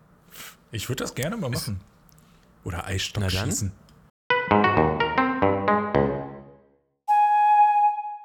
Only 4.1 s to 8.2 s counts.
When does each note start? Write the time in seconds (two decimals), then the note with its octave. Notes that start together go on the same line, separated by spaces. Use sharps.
4.30 B4
4.51 G#2
4.64 F#4
4.77 D#2
5.00 A#4
5.18 C4
5.42 G2
5.68 G#3
5.95 C#2
7.08 G#5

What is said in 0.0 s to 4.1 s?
ich würde das gerne mal machen. Oder Eisstock schießen.